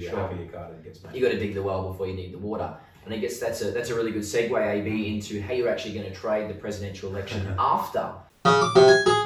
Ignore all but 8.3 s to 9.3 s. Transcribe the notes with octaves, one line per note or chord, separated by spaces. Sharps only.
C#3
D6
C3
G#5
G#4